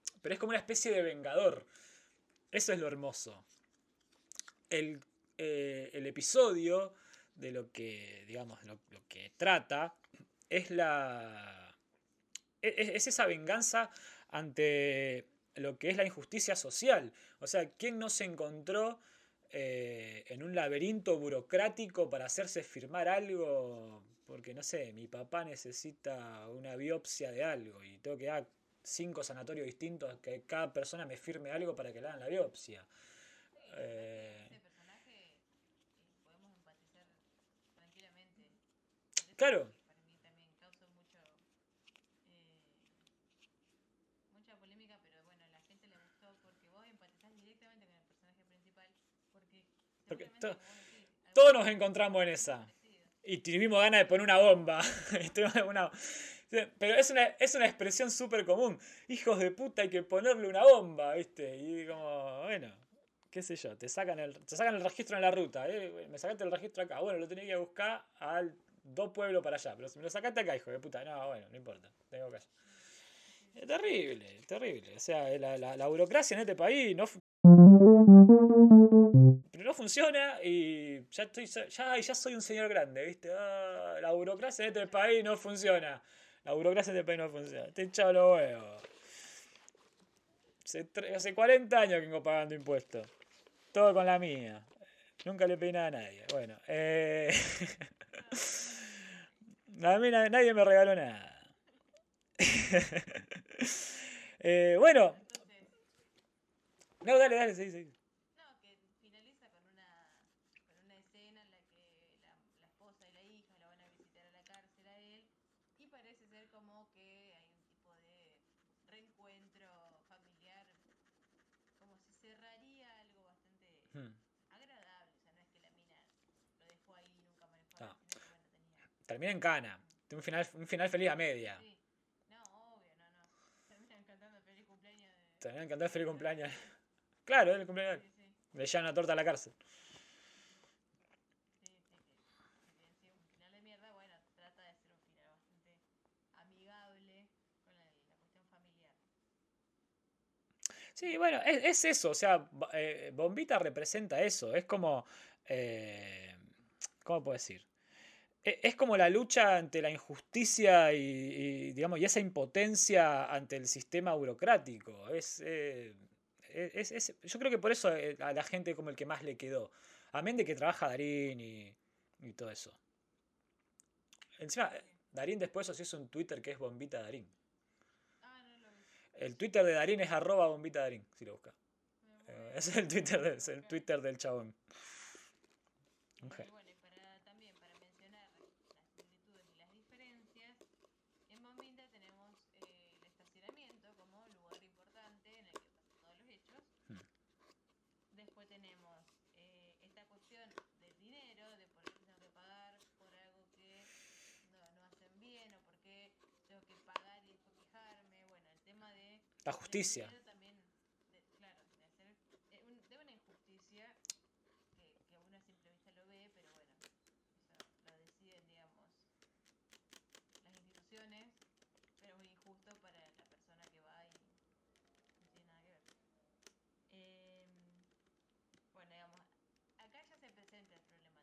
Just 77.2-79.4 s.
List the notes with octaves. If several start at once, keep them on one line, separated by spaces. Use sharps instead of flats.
F3
F3
G3
G3
A3
G3
A#3
A#3
A3
A3
C3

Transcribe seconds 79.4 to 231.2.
no funciona y ya estoy ya, ya soy un señor grande, ¿viste? Ah, la burocracia en este país no funciona. La burocracia en este país no funciona. Te echado los huevos. Hace, hace 40 años que vengo pagando impuestos. Todo con la mía. Nunca le pedí nada a nadie. Bueno, eh... a mí na- nadie me regaló nada. Eh, bueno, no, dale, dale, sí, sí. no, que finaliza con una, con una escena en la que hijas lo van a visitar a la cárcel a él y parece ser como que hay un tipo de reencuentro familiar, como si cerraría algo bastante Hmm. agradable, o sea, no es que la mina lo dejó ahí y nunca manejó, Ah. sino que bueno, tenía... Termina en cana. Tiene un final, un final feliz a media. Sí, no, obvio, no, no, terminan cantando feliz cumpleaños de... Termina en cantar feliz cumpleaños. Claro, el cumpleaños. Sí, sí. Le llevan una torta a la cárcel. Sí, sí, que si bien sí, un final de mierda, bueno, trata de ser un final bastante amigable con la, la cuestión familiar. Sí, bueno, es, es eso. O sea, Bo- eh, Bombita representa eso. Es como. eh, ¿Cómo puedo decir? E- Es como la lucha ante la injusticia y, y, digamos, y esa impotencia ante el sistema burocrático. Es, eh, es- es- yo creo que por eso eh, a la gente como el que más le quedó. Amén de que trabaja Darín y, y todo eso. Encima, Darín después se hizo un Twitter que es Bombita Darín. Ah, no. El Twitter de Darín es arroba bombita Darín, si lo busca. Eh, es el Twitter, de- es el Twitter del chabón Bueno, y gen- bueno, y para, también para mencionar las similitudes y las diferencias, en Bombinda tenemos eh, el estacionamiento como lugar importante en el que pasan todos los hechos. Hmm. Después tenemos eh, esta cuestión del dinero, de por qué tengo que pagar por algo que no, no hacen bien o por qué tengo que pagar y después quejarme. Bueno, el tema de... La justicia. También, de- claro, de, hacer, eh, un- de una injusticia que, que a una simple vista lo ve, pero bueno, eso lo deciden, digamos, las instituciones, pero es muy injusto para la persona que va y no tiene nada que ver. Em, bueno, digamos, acá ya se presenta el problema